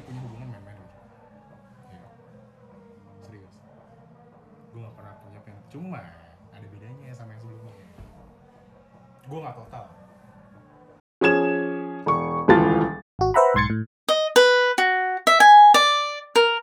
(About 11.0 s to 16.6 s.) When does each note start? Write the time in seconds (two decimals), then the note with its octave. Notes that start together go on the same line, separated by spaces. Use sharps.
11.21 F3 C#4 G#4 G#6 E7
12.06 E1 C#6
12.48 D#1 C#2 E3 F4 A5 A6
13.19 G#1 F#4
13.34 B4 C5 E5 F#5 A#5 B5
13.54 B1 G#2 C6 G#6 A6 C#7
13.70 A2
14.09 D#5
14.36 B4
14.78 F#4
15.27 E5
15.40 G#5
15.74 D5
16.36 A#4